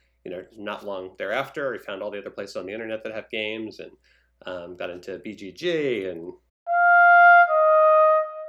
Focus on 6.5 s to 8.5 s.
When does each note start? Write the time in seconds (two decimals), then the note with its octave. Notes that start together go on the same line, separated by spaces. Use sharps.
6.69 F5
7.50 D#5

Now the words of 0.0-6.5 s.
you know, not long thereafter, we found all the other places on the internet that have games, and um, got into BGG and